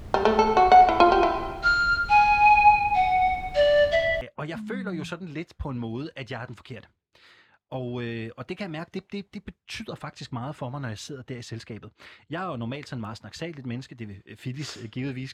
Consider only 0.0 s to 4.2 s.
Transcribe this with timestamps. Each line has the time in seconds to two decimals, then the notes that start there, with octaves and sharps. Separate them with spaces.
0.14 G3
0.25 A3
0.39 A4
0.57 F#4
0.72 F#5
0.89 E4
1.00 F4
1.12 G4
1.23 E4
1.64 F6
2.09 G#5
2.95 F#5
3.55 D5
3.92 E5